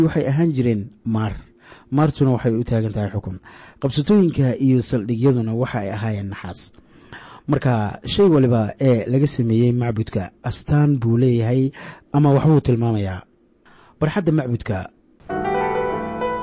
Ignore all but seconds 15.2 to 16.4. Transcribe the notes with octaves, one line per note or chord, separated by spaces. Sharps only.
G2 D#3 A3 F#4
G4
B4
A4
B4
G2 E3 A3
B4